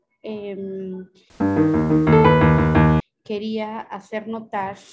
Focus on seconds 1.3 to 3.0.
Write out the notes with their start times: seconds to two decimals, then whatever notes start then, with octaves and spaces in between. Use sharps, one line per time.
1.40 G2
1.56 D#3
1.74 D#2
1.90 D#3
2.07 D#2
2.13 A4
2.24 D#2 B4
2.41 D#2
2.58 D#2
2.75 D#2